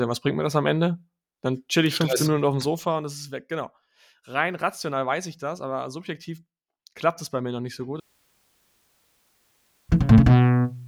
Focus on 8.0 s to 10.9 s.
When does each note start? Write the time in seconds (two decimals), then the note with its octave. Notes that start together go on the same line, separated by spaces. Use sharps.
9.92 E3
10.01 C#3
10.09 A2
10.18 C#3
10.26 B2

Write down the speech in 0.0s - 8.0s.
Und was bringt mir das am Ende? Dann chill ich 15 Minuten auf dem Sofa und es ist weg. Genau. Rein rational weiß ich das, aber subjektiv klappt es bei mir noch nicht so gut.